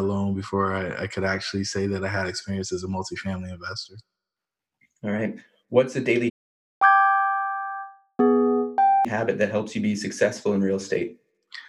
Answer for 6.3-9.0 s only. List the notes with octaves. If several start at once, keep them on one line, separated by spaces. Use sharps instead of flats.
G5 D6 G6 G#6
B3 G#4
G5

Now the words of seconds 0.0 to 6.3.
loan before I, I could actually say that I had experience as a multifamily investor. All right. What's a daily